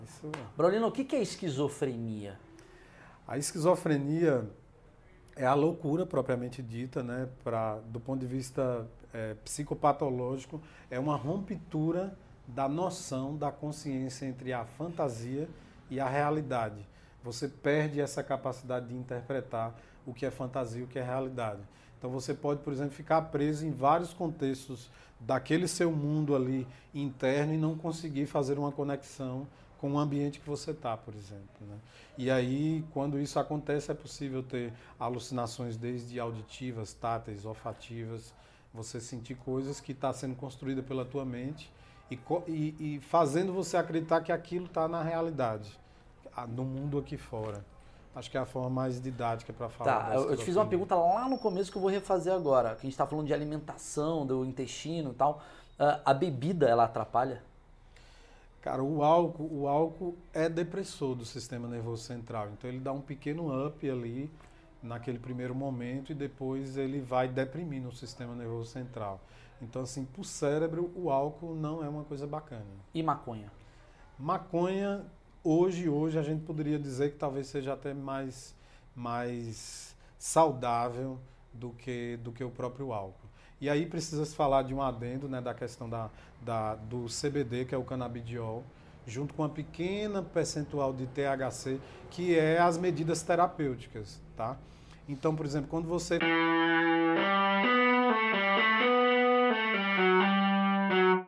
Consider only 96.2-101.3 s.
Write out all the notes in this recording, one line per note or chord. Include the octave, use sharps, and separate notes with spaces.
E3
G3
B3
A3
G3
A3
B3
A3
G3
F#3
G3
F#3